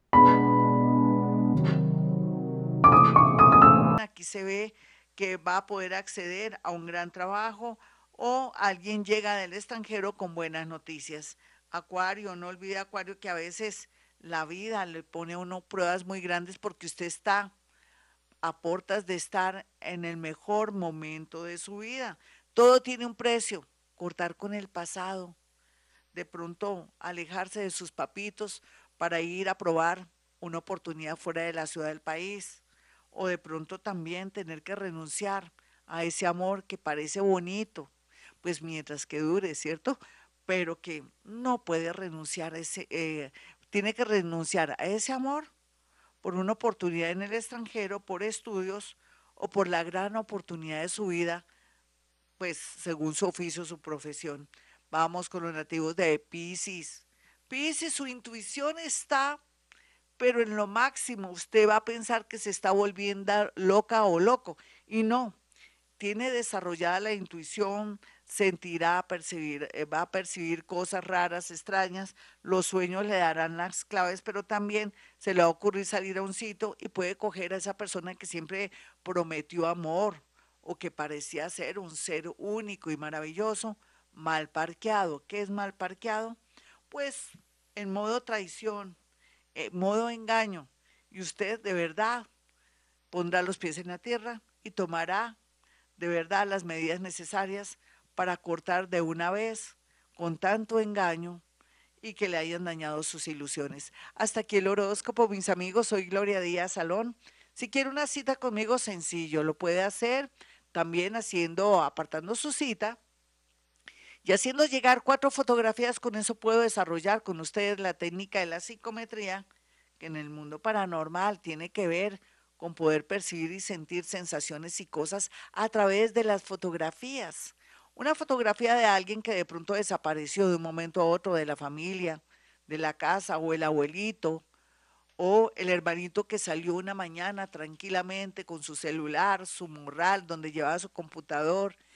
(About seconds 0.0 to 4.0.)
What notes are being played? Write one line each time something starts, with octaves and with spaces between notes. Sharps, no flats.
B2 G#3 B3 D4 B5
C3 D#3 F#3
D6
C3 E3 A3 D#6
C#6
D#6
D#6
E6